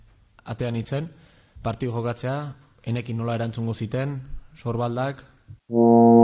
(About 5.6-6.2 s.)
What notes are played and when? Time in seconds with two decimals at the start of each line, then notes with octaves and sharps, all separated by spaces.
5.72 A#2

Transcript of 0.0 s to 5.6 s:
atean itzen, partio jokatzea, enekin nola erantzungo ziten, sorbaldak,